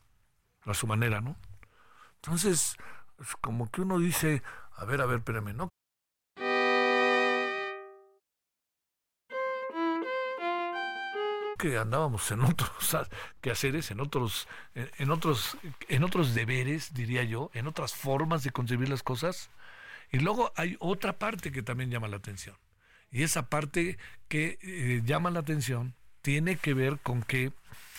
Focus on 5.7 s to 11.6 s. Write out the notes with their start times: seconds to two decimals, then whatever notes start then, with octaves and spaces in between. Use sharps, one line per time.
6.41 B3 G4 D#5
9.32 C5
9.73 E4
10.05 C5
10.41 F4
10.74 G5
11.14 G#4